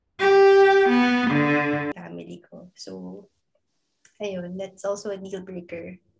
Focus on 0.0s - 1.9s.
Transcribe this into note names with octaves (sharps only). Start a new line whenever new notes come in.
G4
B3
D3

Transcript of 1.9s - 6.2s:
family ko. So, ayun, that's also a deal breaker